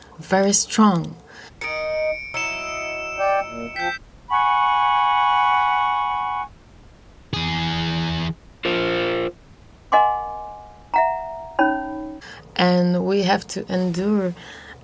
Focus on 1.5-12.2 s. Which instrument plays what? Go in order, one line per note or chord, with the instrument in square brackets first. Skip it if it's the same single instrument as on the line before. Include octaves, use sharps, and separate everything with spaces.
[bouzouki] D#3 D#4 [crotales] C#7 D7
[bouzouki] F#3 D#4 E4 [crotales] E6 C#7 E7
[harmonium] D5 G5
A#2
[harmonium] F3 G5 [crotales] G6 B6
[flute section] F#5 G#5 B5 C#6
[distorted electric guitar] E3 G#4
[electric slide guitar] F4 A#4 C5
[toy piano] A#4 D#5 F#5 G#5 C6 D6
E5 F#5 A#5
C#4 D#4 C#5 B5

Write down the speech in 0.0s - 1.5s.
very strong,